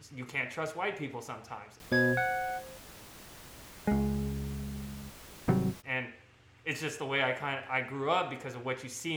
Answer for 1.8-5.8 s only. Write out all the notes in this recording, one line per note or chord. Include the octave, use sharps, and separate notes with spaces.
B2 C5 G#6
F#5
C#2 G#3
G#1 C3 F#3 G3